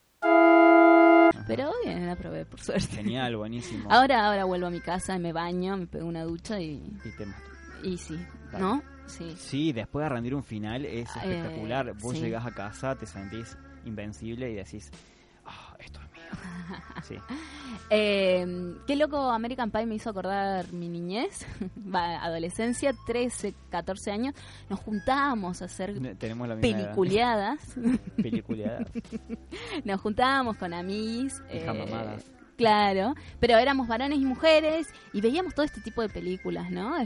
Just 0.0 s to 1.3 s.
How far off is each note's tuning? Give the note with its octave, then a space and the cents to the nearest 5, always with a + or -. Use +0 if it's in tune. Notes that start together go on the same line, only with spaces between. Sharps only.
E4 +15 G#4 +0 F5 +0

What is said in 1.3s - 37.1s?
Pero bien, la probé, por suerte. Genial, buenísimo. Ahora, ahora vuelvo a mi casa y me baño, me pego una ducha y, Y te- y sí, Dale. ¿no? Sí. Sí, después de rendir un final es Eh, espectacular. Vos sí. llegás a casa, te sentís invencible y decís, ah, esto es mío. Sí. Eh, qué loco American Pie me hizo acordar mi niñez, adolescencia, 13, 14 años. Nos juntábamos a hacer Tenemos la misma peliculeadas. Peliculeadas. Nos juntábamos con amigos. Mamadas. Claro, pero éramos varones y mujeres y veíamos todo este tipo de películas, ¿no?